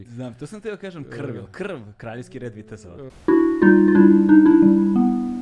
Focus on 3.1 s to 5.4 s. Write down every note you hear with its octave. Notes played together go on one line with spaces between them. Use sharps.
D4 E4 F#4
G3 D#4 F4
F4
G3 D4 E4
D4 D#4
D4 E4
G3
B3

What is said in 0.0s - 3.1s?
Znam, to sam teo kažem krv, uh, krv, Kraljevski red Vitezova.